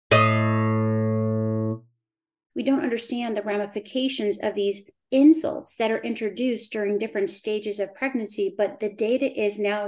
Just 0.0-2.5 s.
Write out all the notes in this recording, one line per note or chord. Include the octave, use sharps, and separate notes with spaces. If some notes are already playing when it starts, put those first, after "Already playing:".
A2 D#5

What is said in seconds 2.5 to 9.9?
we don't understand the ramifications of these insults that are introduced during different stages of pregnancy but the data is now